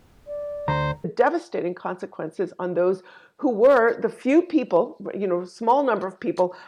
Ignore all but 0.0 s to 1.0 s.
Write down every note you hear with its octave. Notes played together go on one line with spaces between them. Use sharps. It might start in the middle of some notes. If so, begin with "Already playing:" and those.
D5
D2 C5 A#5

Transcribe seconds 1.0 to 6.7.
devastating consequences on those who were the few people, you know, small number of people.